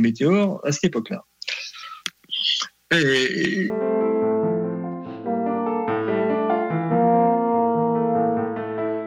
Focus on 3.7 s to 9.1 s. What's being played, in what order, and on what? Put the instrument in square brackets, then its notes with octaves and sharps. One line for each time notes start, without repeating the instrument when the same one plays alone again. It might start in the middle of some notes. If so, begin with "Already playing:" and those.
Already playing: [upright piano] G3 [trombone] A3
[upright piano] C4
E4
A2
F3
C4
F4
A2
[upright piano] G3 [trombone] A#3
[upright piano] D4
A4
A2
[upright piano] G3 [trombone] A3
[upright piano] D4
F4
E3
[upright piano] F3 [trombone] A#3
[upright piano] C4
F4
A2
E3
A3
A2
A2
A3
E4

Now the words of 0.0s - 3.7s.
météores à cette époque-là. Et